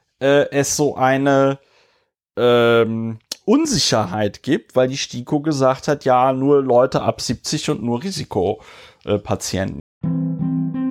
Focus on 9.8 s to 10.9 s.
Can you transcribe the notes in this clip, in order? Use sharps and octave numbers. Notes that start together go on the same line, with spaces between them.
E3 G3 C4
E3 G3 C4
C4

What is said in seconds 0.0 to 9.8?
äh, es so eine ähm, Unsicherheit gibt, weil die STIKO gesagt hat, ja, nur Leute ab 70 und nur Risikopatienten.